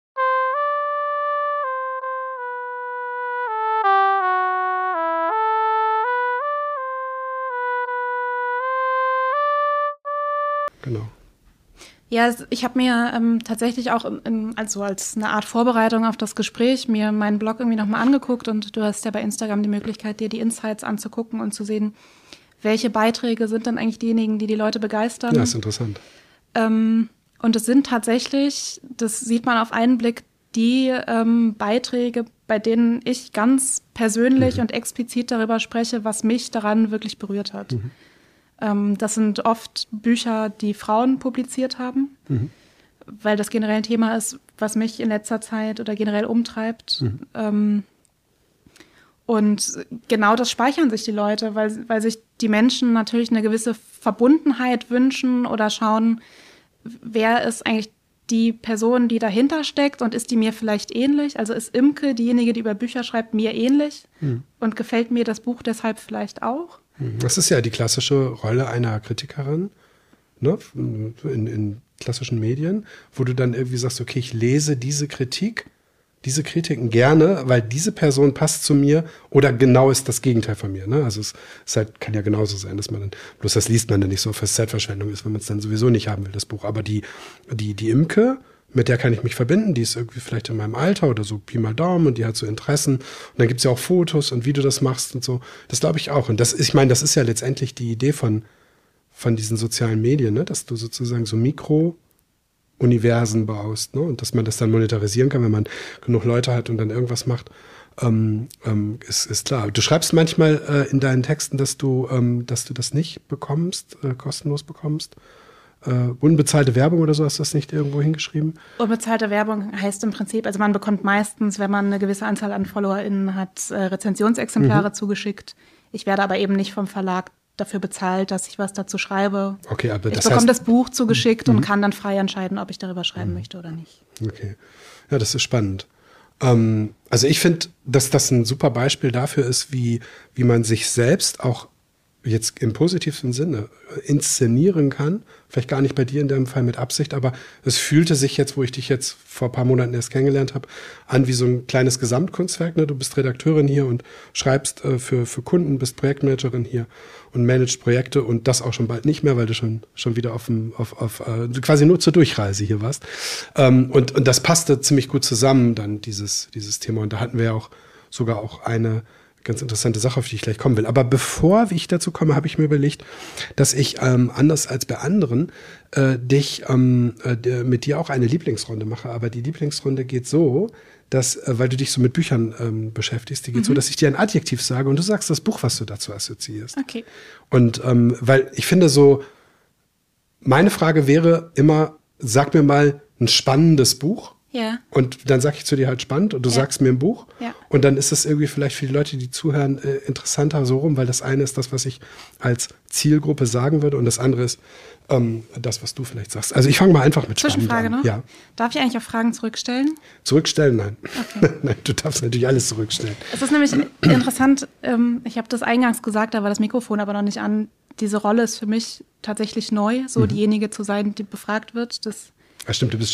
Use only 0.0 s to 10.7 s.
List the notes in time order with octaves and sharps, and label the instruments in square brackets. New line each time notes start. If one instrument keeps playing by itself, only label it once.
[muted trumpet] C5
D5
C5
C5
B4
A4
G4
F#4
E4
A4
B4
D5
C5
B4
B4
C5
D5
D5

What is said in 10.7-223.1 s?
Genau. Ja, ich habe mir ähm, tatsächlich auch in, also als eine Art Vorbereitung auf das Gespräch mir meinen Blog irgendwie nochmal angeguckt und du hast ja bei Instagram die Möglichkeit, dir die Insights anzugucken und zu sehen, welche Beiträge sind dann eigentlich diejenigen, die die Leute begeistern. Ja, ist interessant. Ähm, und es sind tatsächlich, das sieht man auf einen Blick, die ähm, Beiträge, bei denen ich ganz persönlich mhm. und explizit darüber spreche, was mich daran wirklich berührt hat. Mhm. Ähm, das sind oft Bücher, die Frauen publiziert haben, mhm. weil das generell ein Thema ist, was mich in letzter Zeit oder generell umtreibt. Mhm. Ähm, und genau das speichern sich die Leute, weil, weil sich die Menschen natürlich eine gewisse Verbundenheit wünschen oder schauen, wer ist eigentlich die Person, die dahinter steckt und ist die mir vielleicht ähnlich? Also ist Imke, diejenige, die über Bücher schreibt, mir ähnlich mhm. und gefällt mir das Buch deshalb vielleicht auch? Das ist ja die klassische Rolle einer Kritikerin ne, in, in klassischen Medien, wo du dann irgendwie sagst, okay, ich lese diese Kritik, diese Kritiken gerne, weil diese Person passt zu mir oder genau ist das Gegenteil von mir. Ne? Also es, es halt, kann ja genauso sein, dass man dann, bloß das liest man dann nicht so für Zeitverschwendung ist, wenn man es dann sowieso nicht haben will, das Buch. Aber die, die, die Imke, mit der kann ich mich verbinden, die ist irgendwie vielleicht in meinem Alter oder so Pi mal Daumen und die hat so Interessen. Und dann gibt es ja auch Fotos und wie du das machst und so. Das glaube ich auch. Und das ist, ich meine, das ist ja letztendlich die Idee von, von diesen sozialen Medien, ne? dass du sozusagen so Mikro-Universen baust ne? und dass man das dann monetarisieren kann, wenn man genug Leute hat und dann irgendwas macht. Ähm, ähm, ist, ist klar. Du schreibst manchmal äh, in deinen Texten, dass du, ähm, dass du das nicht bekommst, äh, kostenlos bekommst äh, unbezahlte Werbung oder so, hast du das nicht irgendwo hingeschrieben? Unbezahlte Werbung heißt im Prinzip, also man bekommt meistens, wenn man eine gewisse Anzahl an FollowerInnen hat, äh, Rezensionsexemplare mhm. zugeschickt. Ich werde aber eben nicht vom Verlag dafür bezahlt, dass ich was dazu schreibe. Okay, aber ich das bekomme heißt, das Buch zugeschickt mhm. und kann dann frei entscheiden, ob ich darüber schreiben mhm. möchte oder nicht. Okay. Ja, das ist spannend. Ähm, also ich finde, dass das ein super Beispiel dafür ist, wie, wie man sich selbst auch jetzt im positivsten Sinne inszenieren kann. Vielleicht gar nicht bei dir in deinem Fall mit Absicht, aber es fühlte sich jetzt, wo ich dich jetzt vor ein paar Monaten erst kennengelernt habe, an wie so ein kleines Gesamtkunstwerk. Ne? Du bist Redakteurin hier und schreibst äh, für, für Kunden, bist Projektmanagerin hier und managst Projekte und das auch schon bald nicht mehr, weil du schon, schon wieder auf, dem, auf, auf äh, quasi nur zur Durchreise hier warst. Ähm, und, und das passte ziemlich gut zusammen, dann dieses, dieses Thema. Und da hatten wir ja auch sogar auch eine ganz interessante Sache, auf die ich gleich kommen will. Aber bevor ich dazu komme, habe ich mir überlegt, dass ich ähm, anders als bei anderen äh, dich ähm, äh, mit dir auch eine Lieblingsrunde mache. Aber die Lieblingsrunde geht so, dass, äh, weil du dich so mit Büchern ähm, beschäftigst, die geht mhm. so, dass ich dir ein Adjektiv sage und du sagst das Buch, was du dazu assoziierst. Okay. Und ähm, weil ich finde so, meine Frage wäre immer, sag mir mal ein spannendes Buch ja. Und dann sage ich zu dir halt spannend und du ja. sagst mir ein Buch. Ja. Und dann ist es irgendwie vielleicht für die Leute, die zuhören, äh, interessanter so rum, weil das eine ist das, was ich als Zielgruppe sagen würde und das andere ist ähm, das, was du vielleicht sagst. Also ich fange mal einfach mit Zwischenfrage spannend an. noch? Ja. Darf ich eigentlich auch Fragen zurückstellen? Zurückstellen? Nein. Okay. nein, du darfst natürlich alles zurückstellen. Es ist nämlich interessant, ähm, ich habe das eingangs gesagt, da war das Mikrofon aber noch nicht an. Diese Rolle ist für mich tatsächlich neu, so mhm. diejenige zu sein, die befragt wird. Das ja, stimmt, du bist.